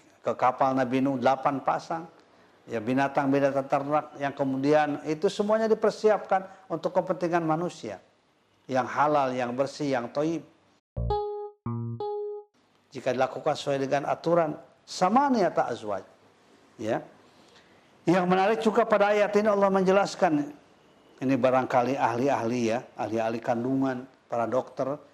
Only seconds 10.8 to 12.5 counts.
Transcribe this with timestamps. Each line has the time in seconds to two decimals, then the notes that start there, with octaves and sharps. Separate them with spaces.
10.97 A#1
11.10 G#4
11.66 A#2
12.00 G#4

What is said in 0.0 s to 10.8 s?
ke kapal Nabi Nuh delapan pasang. Ya binatang-binatang ternak yang kemudian itu semuanya dipersiapkan untuk kepentingan manusia. Yang halal, yang bersih, yang toib.